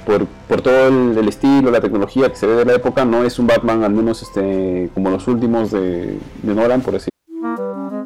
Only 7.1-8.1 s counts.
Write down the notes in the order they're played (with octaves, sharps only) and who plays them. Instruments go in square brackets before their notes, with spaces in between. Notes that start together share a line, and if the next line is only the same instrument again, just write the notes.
[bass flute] E4
[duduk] A#3
[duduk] G3 [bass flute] B4
[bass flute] C#4
[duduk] G#3 [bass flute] C4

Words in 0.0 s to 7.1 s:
Por, por todo el, estilo, la tecnología que se ve de la época. No es un Batman, al menos este como los últimos de, de Nolan, por así